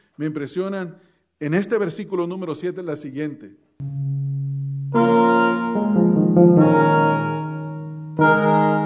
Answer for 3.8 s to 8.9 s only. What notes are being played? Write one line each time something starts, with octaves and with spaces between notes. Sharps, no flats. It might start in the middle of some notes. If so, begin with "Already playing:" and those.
Already playing: C#3
F3 A#3 C#4 F4 A#4
G#3
F3
D#3
F3
A#2 D#3 G#3 C#4 A#4
D#3 G#3 D#4 A#4